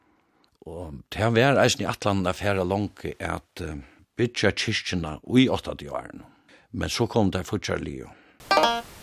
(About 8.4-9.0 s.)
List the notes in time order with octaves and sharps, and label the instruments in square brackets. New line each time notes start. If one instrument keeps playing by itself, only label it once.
[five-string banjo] G4
D#3
A#3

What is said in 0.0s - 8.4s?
Og det var eisen i atlan affæra langke at uh, bytja kyrkjena ui 80 åren. Men så kom det fortsatt lio.